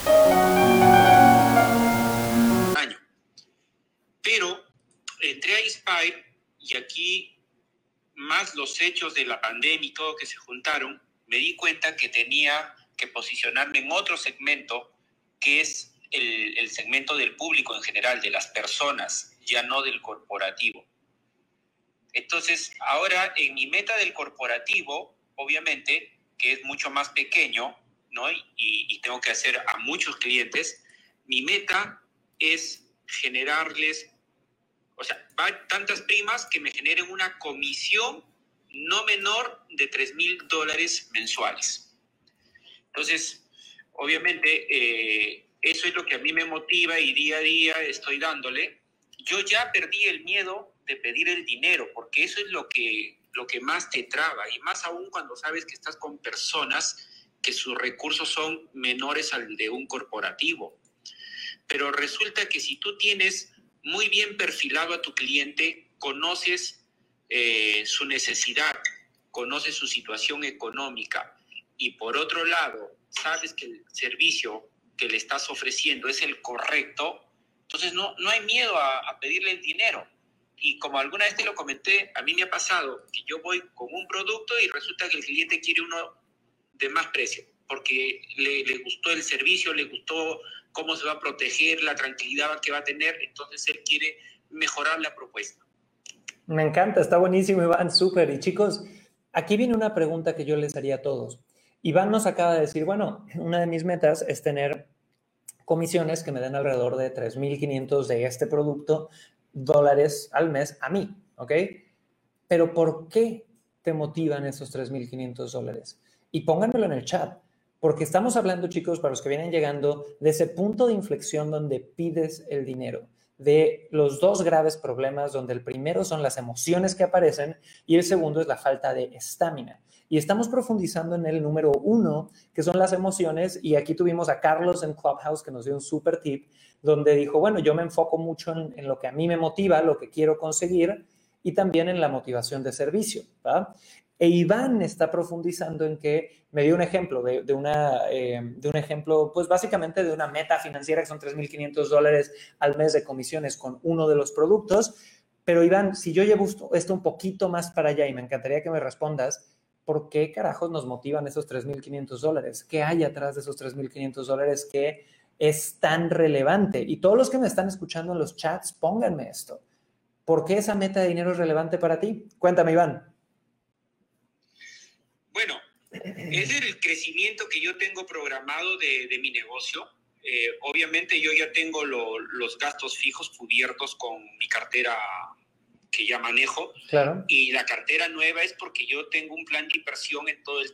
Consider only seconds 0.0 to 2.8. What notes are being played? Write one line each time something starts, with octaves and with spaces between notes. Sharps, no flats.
C#4 D#5
F#3
F#5
F#3
G5
A#2
A#2 F#5
G5
C#4
F#5
A#2
A#3
A#3 F5
A#3
A#2
A#2
A#2
F#3